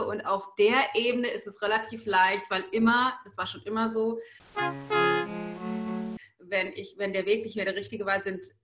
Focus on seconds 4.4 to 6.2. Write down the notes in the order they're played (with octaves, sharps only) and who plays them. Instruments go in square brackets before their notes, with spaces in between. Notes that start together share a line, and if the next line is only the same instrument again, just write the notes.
[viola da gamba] C#3 [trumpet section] F4 G#4
[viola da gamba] C#3 F3 [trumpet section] F4 G#4
[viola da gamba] F3 G#3
F#3 A3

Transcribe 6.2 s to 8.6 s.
wenn ich, wenn der Weg nicht mehr der richtige war, sind